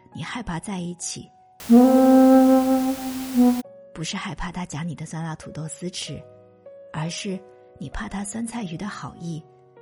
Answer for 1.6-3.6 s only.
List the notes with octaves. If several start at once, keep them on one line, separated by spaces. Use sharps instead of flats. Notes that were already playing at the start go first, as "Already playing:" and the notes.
A#3
B3
C4
B3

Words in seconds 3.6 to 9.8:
不是害怕他夹你的酸辣土豆丝吃，而是你怕他酸菜鱼的好意，